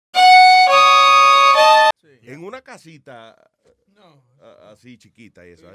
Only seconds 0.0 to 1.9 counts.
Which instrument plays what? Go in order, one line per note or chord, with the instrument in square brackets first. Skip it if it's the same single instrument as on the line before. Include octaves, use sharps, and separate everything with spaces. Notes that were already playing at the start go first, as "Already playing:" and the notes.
[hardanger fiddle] F#5
C#5 D#6
D#5 A5